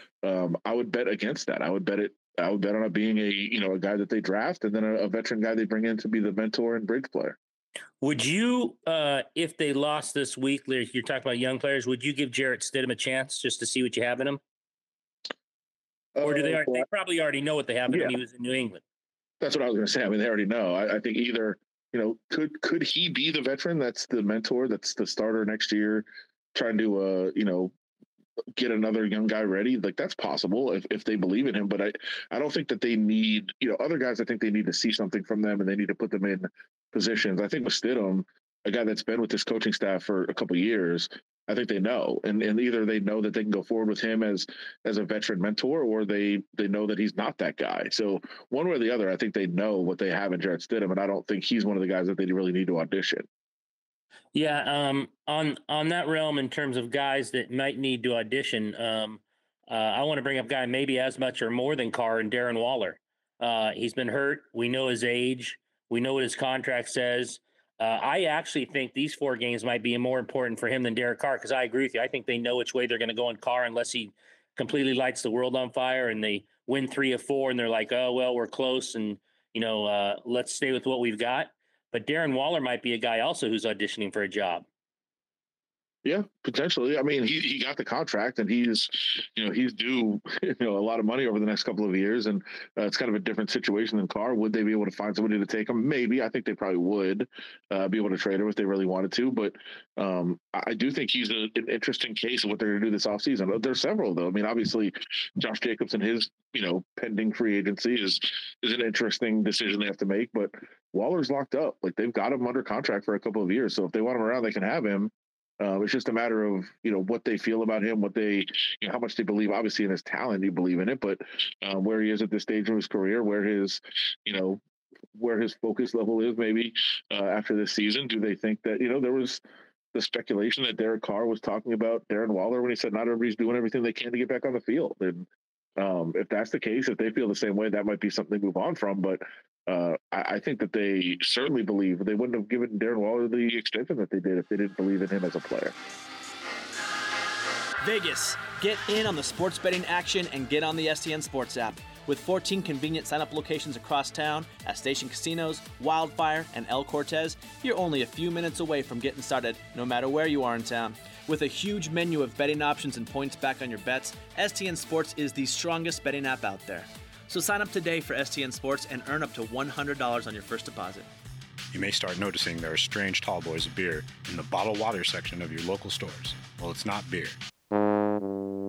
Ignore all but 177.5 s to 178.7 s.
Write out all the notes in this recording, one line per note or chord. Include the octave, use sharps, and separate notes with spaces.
G#2
G2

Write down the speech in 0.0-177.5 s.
um, I would bet against that. I would bet it I would bet on it being a you know a guy that they draft and then a, a veteran guy they bring in to be the mentor and bridge player. Would you, uh, if they lost this week, you're talking about young players, would you give Jarrett Stidham a chance just to see what you have in him? Or do they? Uh, they probably already know what they have in yeah. him. He was in New England. That's what I was going to say. I mean, they already know. I, I think either you know could could he be the veteran that's the mentor that's the starter next year, trying to uh you know get another young guy ready like that's possible if, if they believe in him but i i don't think that they need you know other guys i think they need to see something from them and they need to put them in positions. I think with stidham a guy that's been with this coaching staff for a couple years i think they know and and either they know that they can go forward with him as as a veteran mentor or they they know that he's not that guy. So one way or the other i think they know what they have in jarrett stidham and i don't think he's one of the guys that they really need to audition yeah, um, on on that realm, in terms of guys that might need to audition, um, uh, I want to bring up guy maybe as much or more than Carr and Darren Waller. Uh, he's been hurt. We know his age. We know what his contract says. Uh, I actually think these four games might be more important for him than Derek Carr because I agree with you. I think they know which way they're going to go in Carr unless he completely lights the world on fire and they win three of four and they're like, oh well, we're close and you know, uh, let's stay with what we've got. But Darren Waller might be a guy also who's auditioning for a job. Yeah, potentially. I mean, he he got the contract, and he's, you know, he's due, you know, a lot of money over the next couple of years, and uh, it's kind of a different situation than Carr. Would they be able to find somebody to take him? Maybe. I think they probably would uh, be able to trade him if they really wanted to. But um, I do think he's a, an interesting case of what they're going to do this offseason. There's several though. I mean, obviously, Josh Jacobs and his, you know, pending free agency is is an interesting decision they have to make. But Waller's locked up. Like they've got him under contract for a couple of years. So if they want him around, they can have him. Uh, it's just a matter of you know what they feel about him, what they you know how much they believe. Obviously, in his talent, you believe in it, but um, where he is at this stage of his career, where his you know where his focus level is, maybe uh, after this season, do they think that you know there was the speculation that Derek Carr was talking about Darren Waller when he said not everybody's doing everything they can to get back on the field, and um, if that's the case, if they feel the same way, that might be something to move on from. But uh, I, I, think that they certainly believe they wouldn't have given Darren Waller the extension that they did if they didn't believe in him as a player. Vegas, get in on the sports betting action and get on the STN Sports app. With 14 convenient sign up locations across town at Station Casinos, Wildfire, and El Cortez, you're only a few minutes away from getting started no matter where you are in town. With a huge menu of betting options and points back on your bets, STN Sports is the strongest betting app out there. So sign up today for STN Sports and earn up to $100 on your first deposit. You may start noticing there are strange tall boys of beer in the bottled water section of your local stores. Well, it's not beer.